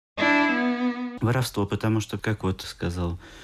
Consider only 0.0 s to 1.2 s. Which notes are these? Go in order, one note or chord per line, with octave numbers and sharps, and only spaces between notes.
D4 E4
B3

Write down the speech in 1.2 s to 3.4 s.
Воровство, потому что, как вот сказал